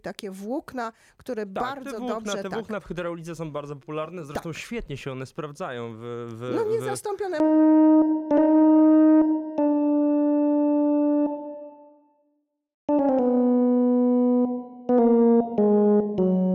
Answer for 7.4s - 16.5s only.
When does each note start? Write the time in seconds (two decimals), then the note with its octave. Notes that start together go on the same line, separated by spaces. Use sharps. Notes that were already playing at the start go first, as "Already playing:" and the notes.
Already playing: D#4
8.31 D4
8.37 D#4
9.58 D4
12.89 D4
12.99 C#4
13.09 C4
13.19 B3
14.89 B3
14.98 A#3
15.58 G#3
16.18 F#3